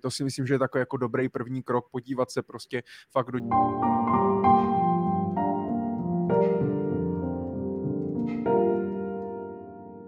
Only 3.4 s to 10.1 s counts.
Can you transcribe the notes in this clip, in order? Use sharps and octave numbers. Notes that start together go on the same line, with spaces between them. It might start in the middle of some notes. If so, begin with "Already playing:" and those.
Already playing: A#2 G3
D4 G5 C6
A#3 A#5 D6
C6
G3 A#5 D6
A#3 G5 C6
F3
G2
D4 F5 A#5
A#3
F3
G3 A#4 D5
D3
F2
C4
G3
D3
A#3
G3 F4 A#4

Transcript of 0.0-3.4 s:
To si myslím, že je takový jako dobrý první krok, podívat se prostě fakt do